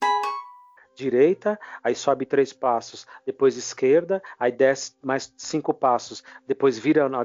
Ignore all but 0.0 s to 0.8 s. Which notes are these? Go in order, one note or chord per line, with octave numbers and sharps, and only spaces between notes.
G#4 B5
C#6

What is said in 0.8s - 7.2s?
direita, aí sobe três passos, depois esquerda, aí desce mais cinco passos, depois vira à